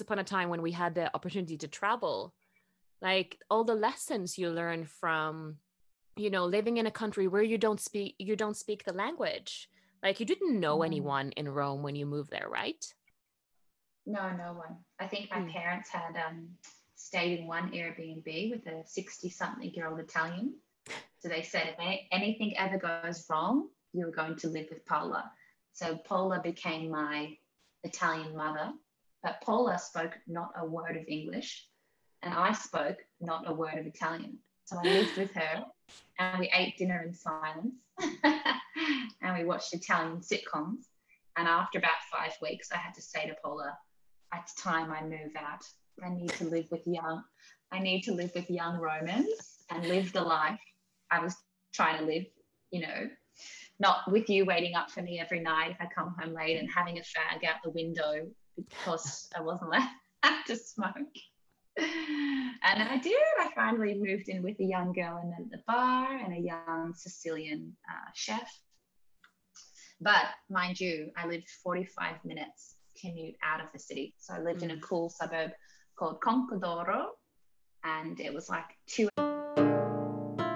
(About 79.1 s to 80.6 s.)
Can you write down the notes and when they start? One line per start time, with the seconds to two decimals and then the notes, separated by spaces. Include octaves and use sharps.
79.17 D4
79.57 A#2 D3 G#3 G#4
80.38 E4 F4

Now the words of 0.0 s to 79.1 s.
upon a time when we had the opportunity to travel, like all the lessons you learn from, you know, living in a country where you don't speak you don't speak the language. Like you didn't know mm. anyone in Rome when you moved there, right? No, no one. I think my mm. parents had um, stayed in one Airbnb with a 60 something year old Italian. So they said if anything ever goes wrong, you're going to live with Paula. So Paula became my Italian mother, but Paula spoke not a word of English, and I spoke not a word of Italian. So I lived with her, and we ate dinner in silence, and we watched Italian sitcoms. And after about five weeks, I had to say to Paula, "It's time I move out. I need to live with young. I need to live with young Romans and live the life I was trying to live. You know, not with you waiting up for me every night if I come home late and having a fag out the window because I wasn't allowed to smoke. And I did. I finally moved in with a young girl in the bar and a young Sicilian uh, chef. But mind you, I lived 45 minutes commute out of the city. So I lived mm. in a mm. cool suburb called Conca d'Oro, and it was like two